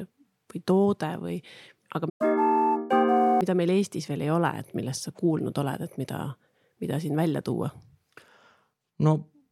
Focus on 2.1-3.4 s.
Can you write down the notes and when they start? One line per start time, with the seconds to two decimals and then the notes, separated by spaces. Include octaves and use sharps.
2.21 A#3 D#4 G4 D#5
2.37 A5
2.90 A#3 D#4 G4 C5 G5
3.08 F#5